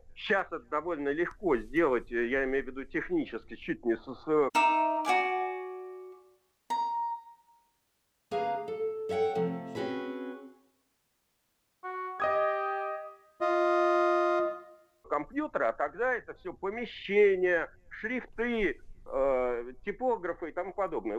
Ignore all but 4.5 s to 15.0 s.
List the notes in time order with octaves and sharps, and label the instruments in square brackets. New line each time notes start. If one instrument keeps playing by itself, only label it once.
[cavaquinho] D#4 E5 D6
F#4 D5 G#5 D6
A#5
[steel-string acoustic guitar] D2 A#3 G#4 B4 F5 A#5
A4
A4 C#5 E5 F#5 G5
C3 F3 A3
C4 C#4 F#4 G#4 B4
[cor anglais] F#4
[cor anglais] G4 [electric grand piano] D#5 D#6 G#6
[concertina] F4 D#5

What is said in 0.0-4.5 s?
Сейчас это довольно легко сделать, э, я имею в виду технически, чуть не со своего